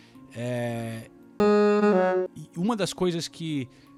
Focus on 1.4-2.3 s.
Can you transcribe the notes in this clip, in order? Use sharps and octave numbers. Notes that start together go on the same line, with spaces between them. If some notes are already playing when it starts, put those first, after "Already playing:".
Already playing: G#3
G#3
F#3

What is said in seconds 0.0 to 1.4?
É,